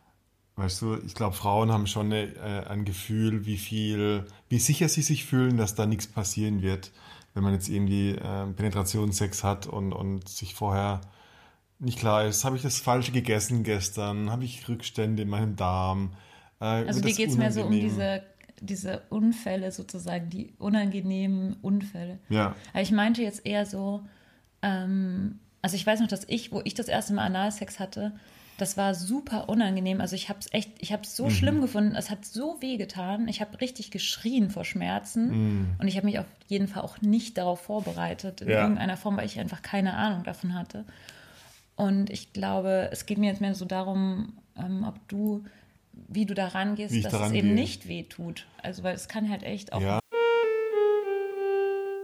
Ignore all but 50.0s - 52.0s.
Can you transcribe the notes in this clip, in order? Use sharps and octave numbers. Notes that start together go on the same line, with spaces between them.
A#4
A4
G#4
G4
G4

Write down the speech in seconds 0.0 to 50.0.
Weißt du, ich glaube, Frauen haben schon eine, äh, ein Gefühl, wie viel, wie sicher sie sich fühlen, dass da nichts passieren wird, wenn man jetzt irgendwie äh, Penetrationssex hat und, und sich vorher nicht klar ist, habe ich das Falsche gegessen gestern, habe ich Rückstände in meinem Darm. Äh, Also dir geht es mehr so um diese, diese Unfälle sozusagen, die unangenehmen Unfälle. Ja, Aber ich meinte jetzt eher so, ähm, also ich weiß noch, dass ich, wo ich das erste Mal Analsex hatte, das war super unangenehm. Also ich habe es echt, ich habe es so schlimm gefunden. Es hat so weh getan. Ich habe richtig geschrien vor Schmerzen und ich habe mich auf jeden Fall auch nicht darauf vorbereitet in Ja. irgendeiner Form, weil ich einfach keine Ahnung davon hatte. Und ich glaube, es geht mir jetzt mehr so darum, ähm, ob du, wie du da rangehst, dass da es eben nicht wehtut. Also weil es kann halt echt auch Ja.